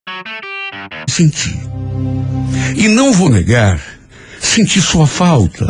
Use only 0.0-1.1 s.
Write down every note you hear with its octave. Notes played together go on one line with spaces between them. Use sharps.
F#3
A3
G4
G2
D#2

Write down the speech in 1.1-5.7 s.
senti. E não vou negar, senti sua falta